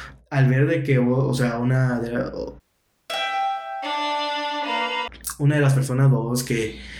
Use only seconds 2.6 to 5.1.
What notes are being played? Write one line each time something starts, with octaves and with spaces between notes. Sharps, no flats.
E5 G5
D4
A#3 B4